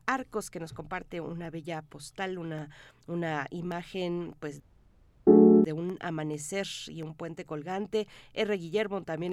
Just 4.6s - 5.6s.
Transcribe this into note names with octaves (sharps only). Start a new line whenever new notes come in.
F#3 A3 D4 G#4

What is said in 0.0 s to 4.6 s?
Arcos, que nos comparte una bella postal, una, una imagen pues